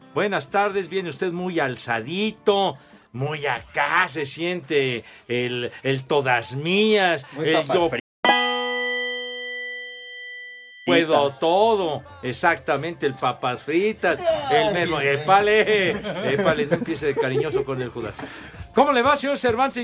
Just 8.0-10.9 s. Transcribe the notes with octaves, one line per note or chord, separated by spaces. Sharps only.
B3 G#5 B6 G7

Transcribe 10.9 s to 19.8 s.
puedo todo, exactamente, el papas fritas, el memo, épale, épale, no empiece de cariñoso con el Judas. ¿Cómo le va, señor Cervantes?